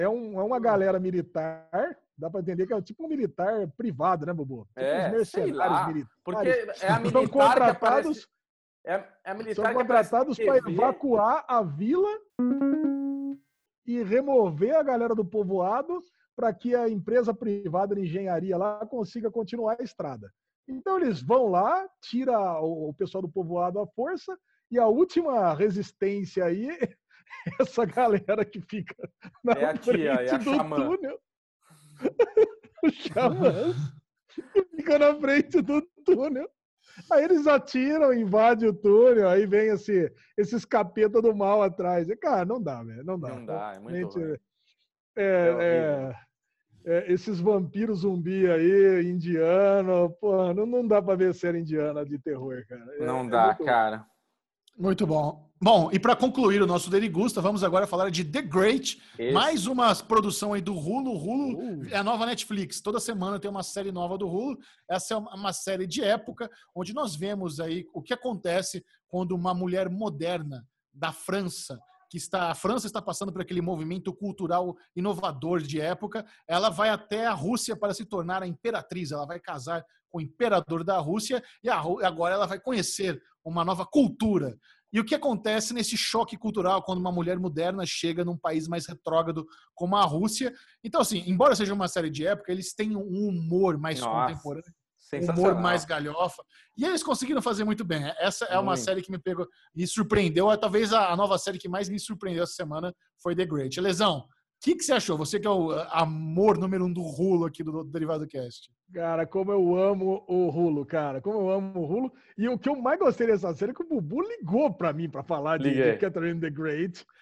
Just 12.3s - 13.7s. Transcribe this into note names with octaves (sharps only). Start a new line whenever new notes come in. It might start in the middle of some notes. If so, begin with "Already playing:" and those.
B3
C#4
C#4
D#4
C#4